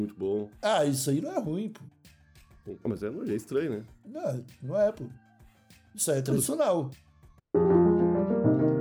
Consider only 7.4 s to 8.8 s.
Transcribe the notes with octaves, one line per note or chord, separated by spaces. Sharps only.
F2 G#4
G4
F2 F4
G#3
F3
G3
A#3
C3 D#4
D#3 D#4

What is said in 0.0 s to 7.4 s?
muito bom. Ah, isso aí não é ruim, pô. Ah, Mas é, é estranho, né? Não, não é, pô. Isso aí é tradicional.